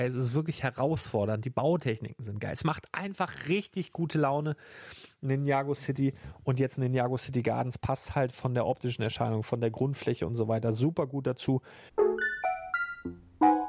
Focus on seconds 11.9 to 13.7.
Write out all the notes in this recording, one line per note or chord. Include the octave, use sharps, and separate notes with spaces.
A3 F#4 G#4 A4
F#6 A6
E5 F#5 D7
F6 B6
F2
D#4 B4 C5 F#5 G#5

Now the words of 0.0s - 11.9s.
Es ist wirklich herausfordernd. Die Bautechniken sind geil. Es macht einfach richtig gute Laune. Ninjago City und jetzt Ninjago City Gardens passt halt von der optischen Erscheinung, von der Grundfläche und so weiter super gut dazu.